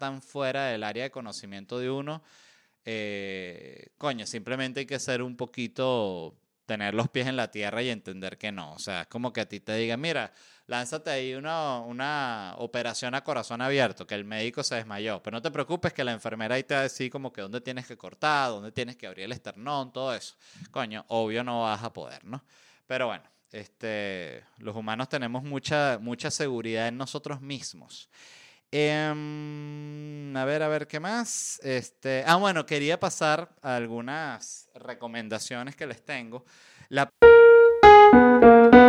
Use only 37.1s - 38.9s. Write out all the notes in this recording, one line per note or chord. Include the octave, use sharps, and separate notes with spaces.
A#4
G#4
B3
A#3
B3